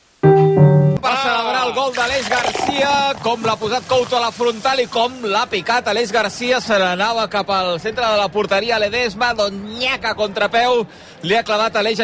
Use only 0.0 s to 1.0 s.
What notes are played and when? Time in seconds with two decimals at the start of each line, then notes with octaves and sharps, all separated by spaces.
0.23 D#3 G4
0.57 D3 F#3